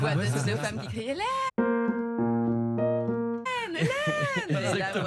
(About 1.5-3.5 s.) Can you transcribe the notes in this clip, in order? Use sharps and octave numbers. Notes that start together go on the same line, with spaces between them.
A#3 C5
A#3
A#2
A#2
A#3 D#5
A#3